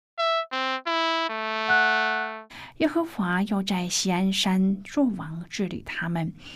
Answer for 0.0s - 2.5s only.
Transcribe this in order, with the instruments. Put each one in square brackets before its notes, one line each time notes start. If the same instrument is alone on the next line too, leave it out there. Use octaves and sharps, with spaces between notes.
[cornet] E5
C4
E4
A3
[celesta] F#5 F#6